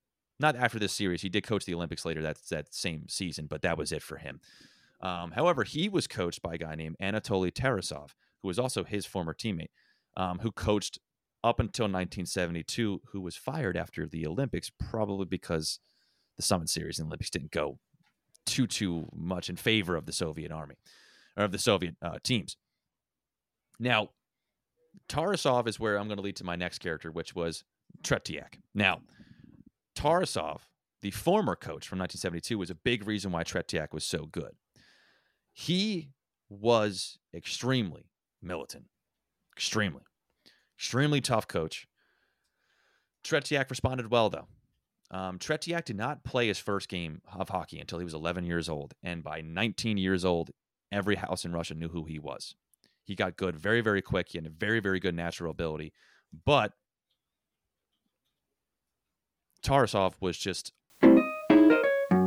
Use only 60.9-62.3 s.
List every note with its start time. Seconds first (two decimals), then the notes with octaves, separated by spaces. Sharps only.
61.03 G3 A3 C4 E4
61.17 D#5
61.50 D#4 E4 G#4 C#5 E5
61.70 A#4 C5 D#5
61.84 C#5
62.11 F#2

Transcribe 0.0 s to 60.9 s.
not after this series. He did coach the Olympics later that that same season, but that was it for him. Um, however, he was coached by a guy named Anatoly Tarasov, who was also his former teammate um, who coached up until 1972, who was fired after the Olympics, probably because the Summit Series and Olympics didn't go too too much in favor of the Soviet Army or of the Soviet uh, teams. Now, Tarasov is where I'm going to lead to my next character, which was Tretiak. Now, Tarasov, the former coach from 1972, was a big reason why Tretiak was so good. He was extremely militant, extremely. Extremely tough coach. Tretiak responded well, though. Um, Tretiak did not play his first game of hockey until he was 11 years old. And by 19 years old, every house in Russia knew who he was. He got good very, very quick. He had a very, very good natural ability. But Tarasov was just